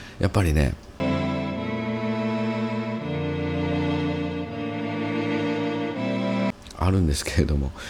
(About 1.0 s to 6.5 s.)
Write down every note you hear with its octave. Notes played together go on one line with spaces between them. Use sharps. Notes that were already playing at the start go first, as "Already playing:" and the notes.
Already playing: F2 D3 G3 C4 E4
A#2 A3 E4
F2 D3 F3 A#3 D4
A2 E3 A#3 D4
A#2 G3 C4 E4